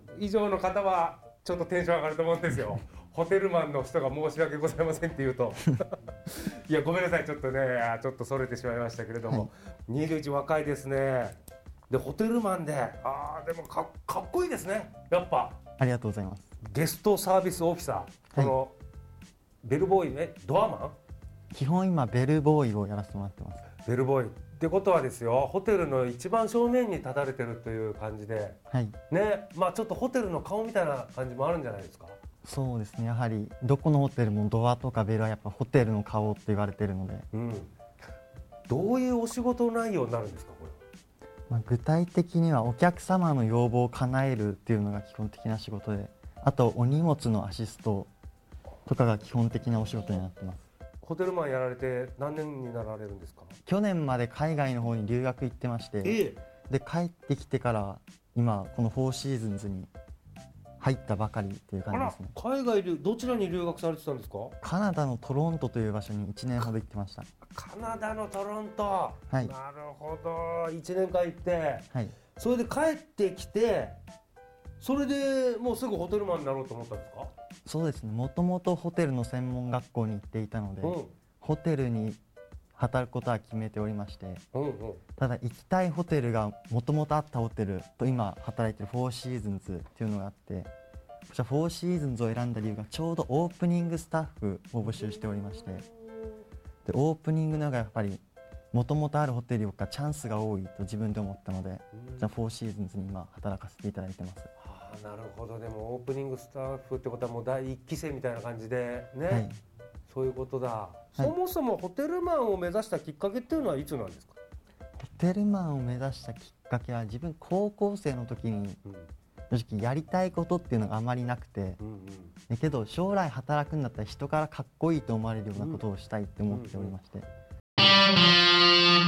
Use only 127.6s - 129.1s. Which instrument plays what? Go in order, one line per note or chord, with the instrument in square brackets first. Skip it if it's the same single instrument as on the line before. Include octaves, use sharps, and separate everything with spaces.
[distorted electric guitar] G3
F3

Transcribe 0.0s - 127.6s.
以上の方はちょっとテンション上がると思うんですよホテルマンの人が申し訳ございませんって言うと。いやごめんなさい。ちょっとねあちょっとそれてしまいましたけれども、21若いですね。でホテルマンで。あーでもかかっこいいですね。やっぱ。ありがとうございます。ゲストサービスオフィサー。この、ベルボーイねドアマン？基本今ベルボーイをやらせてもらってます。ベルボーイ。ってことはですよホテルの一番正面に立たれてるという感じで。はい。ねまあちょっとホテルの顔みたいな感じもあるんじゃないですか？そうですね。やはりどこのホテルもドアとかベルはやっぱホテルの顔って言われているので、うん。どういうお仕事内容になるんですかこれまあ、具体的にはお客様の要望を叶えるっていうのが基本的な仕事であとお荷物のアシストとかが基本的なお仕事になってます。ホテルマンやられて何年になられるんですか？去年まで海外の方に留学行ってましてえ。で帰ってきてから今このフォーシーズンズに入ったばかりっていう感じですね。海外留どちらに留学されてたんですか？カナダのトロントという場所に1年ほど行ってました。カナダのトロント、はい。なるほど。1年間行って。はい。それで帰ってきてそれでもうすぐホテルマンになろうと思ったんですか？そうですね。もともとホテルの専門学校に行っていたので、うん。ホテルに働くことは決めておりましてただ行きたいホテルがもともとあったホテルと今働いてるフォーシーズンズっていうのがあってこちらフォーシーズンズを選んだ理由がちょうどオープニングスタッフを募集しておりましてでオープニングのがやっぱりもともとあるホテルよりかチャンスが多いと自分で思ったのでじゃあフォーシーズンズに今働かせていただいてます。ああなるほど。でもオープニングスタッフってことはもう第一期生みたいな感じでね、はいそういうことだ、そもそもホテルマンを目指したきっかけっていうのはいつなんですか、ホテルマンを目指したきっかけは自分高校生の時にうん。正直やりたいことっていうのがあまりなくて。うんうん、だけど将来働くんだったら人からかっこいいと思われるようなことをしたいって思っておりまして。